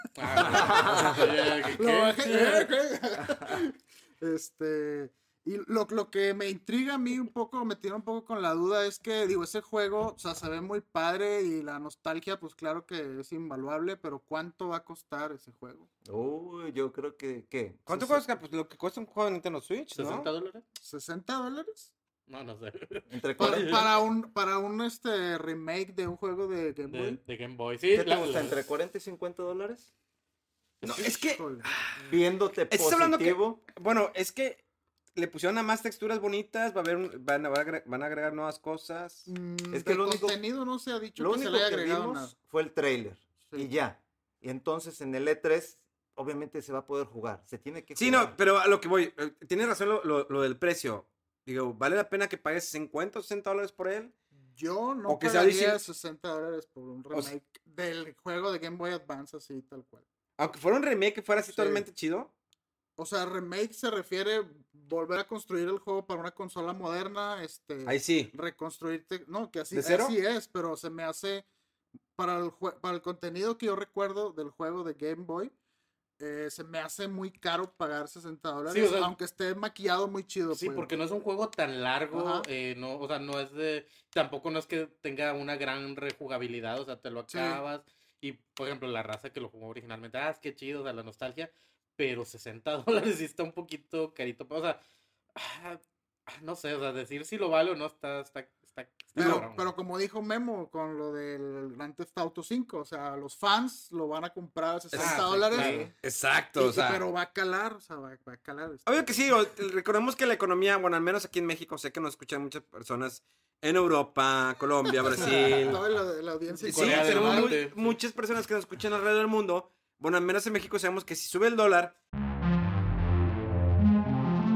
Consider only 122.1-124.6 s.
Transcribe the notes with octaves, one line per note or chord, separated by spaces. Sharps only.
C#2
F3
G2
F1
F2
A2
F2
G#3
C3
F3
A3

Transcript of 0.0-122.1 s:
Ah, lo bajé. este. Y lo, lo, que me intriga a mí un poco, me tiene un poco con la duda, es que, digo, ese juego, o sea, se ve muy padre y la nostalgia, pues claro que es invaluable, pero ¿cuánto va a costar ese juego? Uy, yo creo que, ¿qué? ¿Cuánto cuesta? Pues lo que cuesta un juego de Nintendo Switch, ¿no? ¿60 dólares? ¿60 dólares? No, no sé. Entre para, un, para un este remake de un juego de Game Boy. De, Game Boy, sí. ¿Qué te gusta? ¿Entre 40 y 50 dólares? No, es que... Viéndote positivo. bueno, es que le pusieron a más texturas bonitas, va a haber van, a, van a agregar nuevas cosas. Mm, es que lo único, contenido no se ha dicho lo que único se le haya agregado que vimos fue el trailer y ya. Y entonces en el E3 obviamente se va a poder jugar, se tiene que Sí, no, pero a lo que voy, eh, tienes razón lo, lo, del precio. Digo, ¿vale la pena que pagues 50 o 60 dólares por él? Yo no pagaría 60 dólares por un remake del juego de Game Boy Advance así tal cual. Aunque fuera un remake que fuera así totalmente chido. O sea, remake se refiere volver a construir el juego para una consola moderna, este, ahí sí, reconstruirte, no, que así, así es, pero se me hace para el para el contenido que yo recuerdo del juego de Game Boy, eh, se me hace muy caro pagar 60 dólares, aunque esté maquillado muy chido. Sí, pues. porque no es un juego tan largo, eh, no, o sea, no es de, tampoco no es que tenga una gran rejugabilidad, o sea, te lo acabas. Y, por ejemplo, la raza que lo jugó originalmente, ah, es que chido, o sea, la nostalgia pero 60 dólares sí está un poquito carito. O sea, ah, no sé, o sea, decir si lo vale o no está, está, está, pero, como dijo Memo con lo del Grand Theft Auto 5, o sea, los fans lo van a comprar a 60 dólares. Exacto, o sea. Pero va a calar, o sea, va, a calar. Obvio que sí, recordemos que la economía, bueno, al menos aquí en México, sé que nos escuchan muchas personas en Europa, Colombia, Brasil. Toda la, audiencia. Sí, tenemos muchas personas que nos escuchan alrededor del mundo bueno, al menos en México sabemos que si sube el dólar,